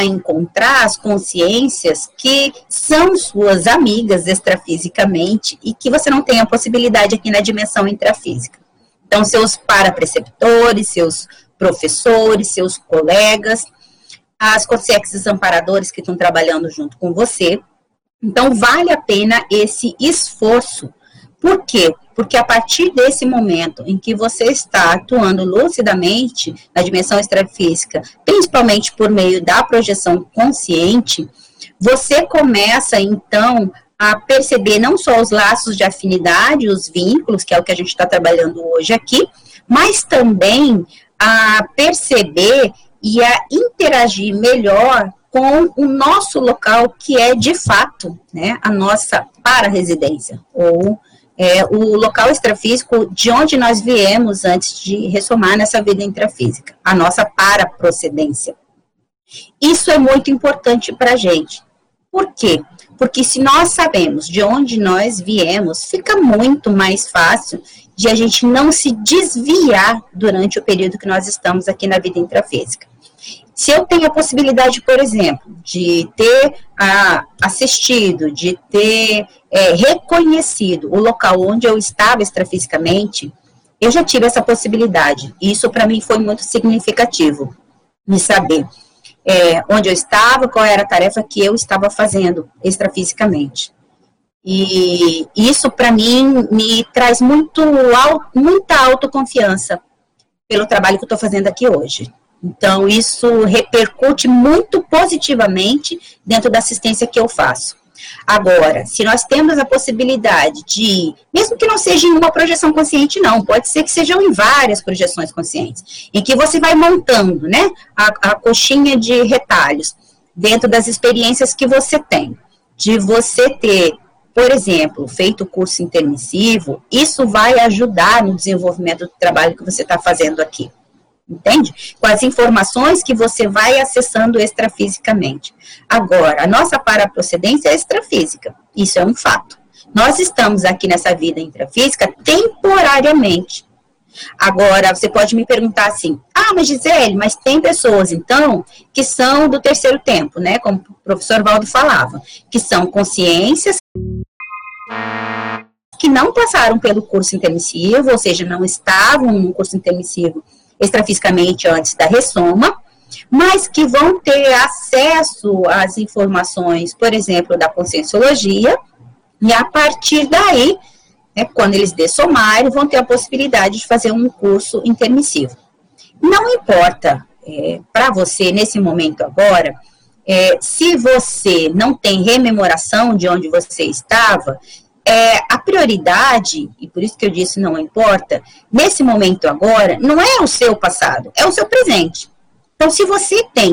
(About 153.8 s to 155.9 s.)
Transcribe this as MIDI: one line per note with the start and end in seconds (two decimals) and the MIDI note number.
153.95 154.22 38
153.95 154.22 45
153.95 154.22 54
154.40 155.61 84
154.40 155.61 87
154.89 155.55 45
154.89 155.55 58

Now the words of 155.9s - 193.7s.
que não passaram pelo curso intermissivo, ou seja, não estavam no curso intermissivo extrafisicamente antes da ressoma, mas que vão ter acesso às informações, por exemplo, da conscienciologia, e a partir daí, né, quando eles dessomarem, vão ter a possibilidade de fazer um curso intermissivo. Não importa é, para você, nesse momento agora, é, se você não tem rememoração de onde você estava, é, a prioridade, e por isso que eu disse não importa, nesse momento agora, não é o seu passado, é o seu presente. Então, se você tem